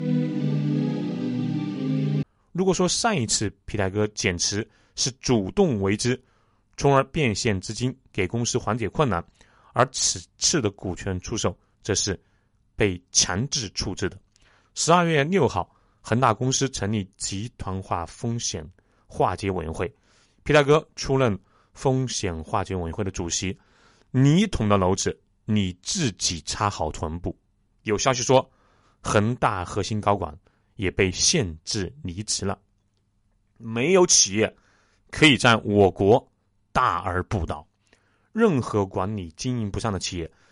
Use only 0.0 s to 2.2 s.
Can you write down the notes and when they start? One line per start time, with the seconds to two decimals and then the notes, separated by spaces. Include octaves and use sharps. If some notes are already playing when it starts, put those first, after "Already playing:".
Already playing: D#3 G3 B3 B4
0.29 D3 G#3 D4 G4
0.63 F3 G#3 B3 D4 G#4
0.98 B2 B3 D4 G4
1.33 D#3 G3 D4
1.69 D3 G#3 C4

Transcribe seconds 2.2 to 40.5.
如果说上一次皮带哥减持是主动为之，从而变现资金给公司缓解困难，而此次的股权出售则是被强制处置的。十二月六号，恒大公司成立集团化风险化解委员会，皮大哥出任风险化解委员会的主席。你捅的篓子，你自己插好臀部。有消息说，恒大核心高管也被限制离职了。没有企业可以在我国大而不倒，任何管理经营不善的企业